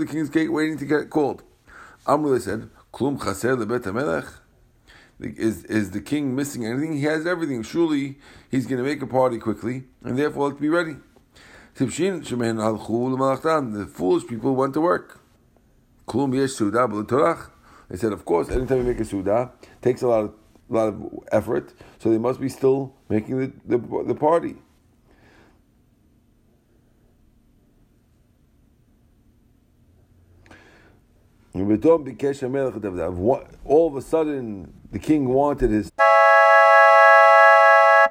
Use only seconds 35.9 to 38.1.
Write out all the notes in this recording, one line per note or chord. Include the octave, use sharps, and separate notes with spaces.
C#5 E5 G#5